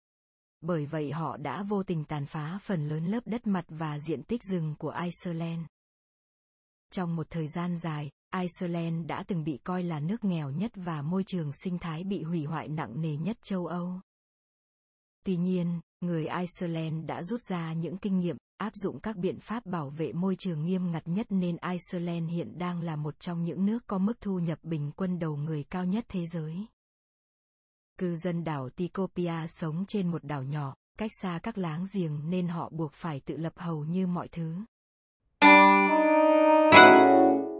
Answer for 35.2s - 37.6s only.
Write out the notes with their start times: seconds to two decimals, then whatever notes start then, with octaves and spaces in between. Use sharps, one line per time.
35.42 G3 D4
35.89 D#4
36.72 A2 C#4 E4 F#4 G#4 F#5